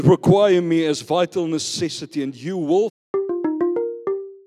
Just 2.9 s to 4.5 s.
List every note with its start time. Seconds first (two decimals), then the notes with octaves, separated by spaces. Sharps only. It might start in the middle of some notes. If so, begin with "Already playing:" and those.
3.14 G4
3.29 F4
3.44 D#4
3.61 F4
3.76 A#4
4.07 G4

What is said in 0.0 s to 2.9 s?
require me as vital necessity, and you will